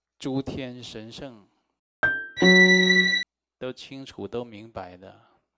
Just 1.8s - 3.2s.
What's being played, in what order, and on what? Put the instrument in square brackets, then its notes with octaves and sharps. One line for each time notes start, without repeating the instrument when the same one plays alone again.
[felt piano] G6
[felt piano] F#3 [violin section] B6